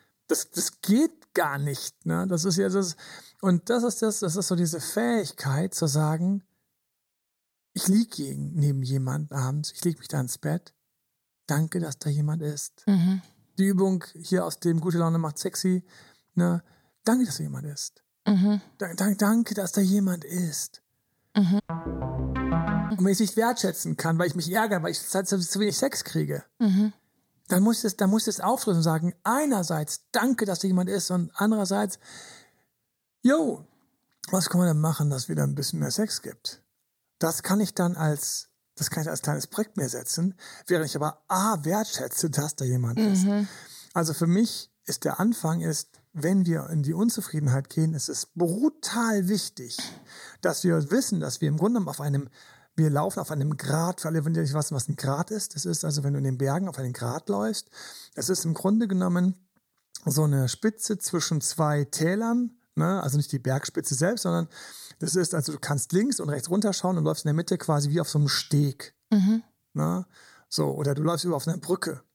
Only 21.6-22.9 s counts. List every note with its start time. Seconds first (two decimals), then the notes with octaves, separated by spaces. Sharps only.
21.70 E3
21.86 C2
22.02 C3
22.18 C2
22.35 C4
22.52 E3
22.67 G#3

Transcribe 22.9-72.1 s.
Und wenn ich es nicht wertschätzen kann, weil ich mich ärgere, weil ich zu wenig Sex kriege, mhm. Dann muss es, dann muss es auflösen und sagen, einerseits, danke, dass da jemand ist und andererseits, yo, was kann man denn machen, dass wieder ein bisschen mehr Sex gibt? Das kann ich dann als, das kann ich als kleines Projekt mir setzen, während ich aber A, wertschätze, dass da jemand ist. Mhm. Also für mich ist der Anfang ist, wenn wir in die Unzufriedenheit gehen, ist es brutal wichtig, dass wir wissen, dass wir im Grunde auf einem wir laufen auf einem Grat, für alle, wenn ihr nicht wissen, was ein Grat ist. Das ist also, wenn du in den Bergen auf einem Grat läufst. Das ist im Grunde genommen so eine Spitze zwischen zwei Tälern. Ne? Also nicht die Bergspitze selbst, sondern das ist, also du kannst links und rechts runterschauen und läufst in der Mitte quasi wie auf so einem Steg. Mhm. Ne? So, oder du läufst über auf einer Brücke.